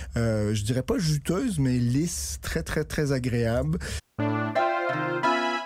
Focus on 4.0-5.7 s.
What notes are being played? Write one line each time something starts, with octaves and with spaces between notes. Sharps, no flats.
A2 D4
F4 C5 D5 E5 G5
C3 D#3
B3 C#4 F4 E5 G#5 B5